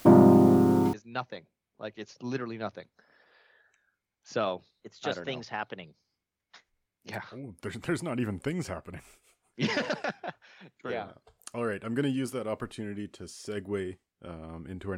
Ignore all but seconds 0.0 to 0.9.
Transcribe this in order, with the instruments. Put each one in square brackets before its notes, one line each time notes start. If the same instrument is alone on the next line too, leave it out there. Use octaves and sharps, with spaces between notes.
[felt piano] G#2 C3 F3 G3 G#3